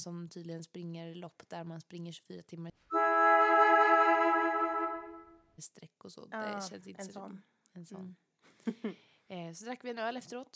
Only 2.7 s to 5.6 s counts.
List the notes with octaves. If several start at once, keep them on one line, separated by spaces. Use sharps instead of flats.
E4 G#4 E6